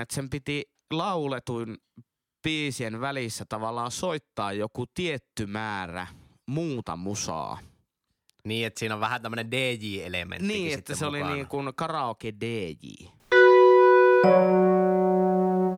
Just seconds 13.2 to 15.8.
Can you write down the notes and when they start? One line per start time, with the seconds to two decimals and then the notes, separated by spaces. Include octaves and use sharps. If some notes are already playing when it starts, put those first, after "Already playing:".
13.32 F#4 B4
14.24 F#3 D5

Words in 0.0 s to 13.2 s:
että sen piti lauletuin biisien välissä tavallaan soittaa joku tietty määrä muuta musaa. Niin, että siinä on vähän tämmöinen DJ-elementti. Niin, että se oli niin kuin karaoke DJ.